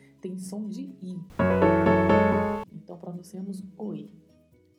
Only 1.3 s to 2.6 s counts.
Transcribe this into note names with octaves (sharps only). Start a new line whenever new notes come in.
F#2 C#5
B4
E3 A4 C#5
F#2 A4 C#5
G#3 A4 C#5
G#3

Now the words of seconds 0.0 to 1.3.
tem som de I.